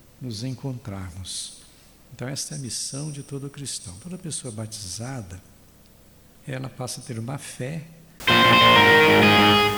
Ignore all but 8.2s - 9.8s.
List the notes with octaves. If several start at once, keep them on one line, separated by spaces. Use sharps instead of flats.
A#2 C5
A#2
C5
A#2
G#2 A#4
D#3
G#2
G#2 G#4
G#2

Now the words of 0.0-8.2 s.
nos encontrarmos. Então, esta é a missão de todo cristão. Toda pessoa batizada ela passa a ter uma fé